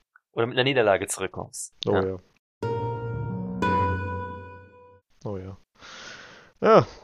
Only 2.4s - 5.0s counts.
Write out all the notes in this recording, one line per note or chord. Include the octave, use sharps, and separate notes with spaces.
A#2 A#4
D4
A#2
D2
F#3
B3
F#2 B4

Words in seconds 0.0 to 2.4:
oder mit einer Niederlage zurückkommst. Oh ja.